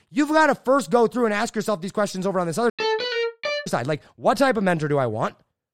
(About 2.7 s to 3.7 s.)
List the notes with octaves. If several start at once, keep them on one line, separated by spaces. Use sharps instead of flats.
A4
B4
A#4
D5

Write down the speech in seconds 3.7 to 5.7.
side. Like, what type of mentor do I want?